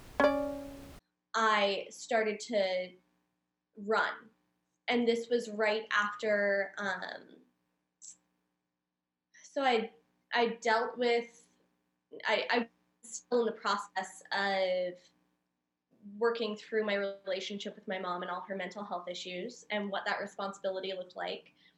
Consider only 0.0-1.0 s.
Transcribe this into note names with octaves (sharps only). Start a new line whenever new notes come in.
C#4 D5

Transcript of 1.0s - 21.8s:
I started to run. And this was right after um, so I I dealt with I, I'm still in the process of working through my relationship with my mom and all her mental health issues and what that responsibility looked like,